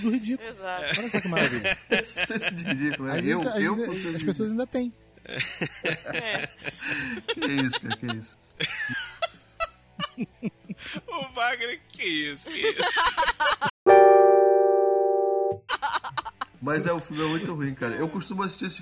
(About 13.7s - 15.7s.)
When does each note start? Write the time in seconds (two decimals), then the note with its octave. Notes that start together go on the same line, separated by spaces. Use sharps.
13.86 F#4 G4 A#4 D5 G5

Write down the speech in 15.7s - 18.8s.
Mas é, o filme é muito ruim, cara. Eu costumo assistir esse